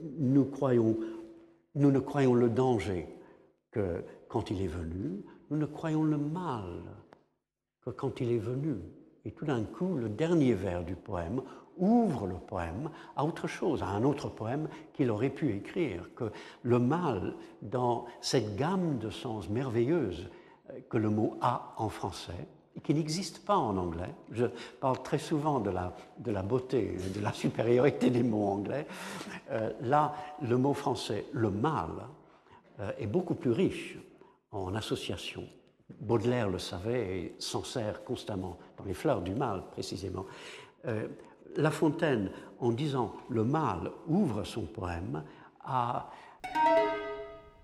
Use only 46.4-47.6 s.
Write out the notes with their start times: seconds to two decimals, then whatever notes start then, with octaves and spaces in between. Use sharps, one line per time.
46.44 F#5
46.55 D#4
46.66 E5
46.77 G#4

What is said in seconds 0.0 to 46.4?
nous ne croyons le danger que quand il est venu, nous ne croyons le mal que quand il est venu. Et tout d'un coup, le dernier vers du poème ouvre le poème à autre chose, à un autre poème qu'il aurait pu écrire, que le mal, dans cette gamme de sens merveilleuse euh, que le mot a en français, et qui n'existe pas en anglais. Je parle très souvent de la, de la beauté, de la supériorité des mots anglais. Euh, là, le mot français, le mal, euh, est beaucoup plus riche en association Baudelaire le savait et s'en sert constamment dans les fleurs du mal, précisément. Euh, la Fontaine, en disant le mal ouvre son poème, a